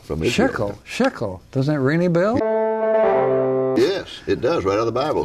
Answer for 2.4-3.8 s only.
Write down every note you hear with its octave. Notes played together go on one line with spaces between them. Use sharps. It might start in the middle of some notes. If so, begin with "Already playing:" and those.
Already playing: A3
A3
A3
G3
C3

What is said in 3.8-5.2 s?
Yes, it does, right out of the Bible.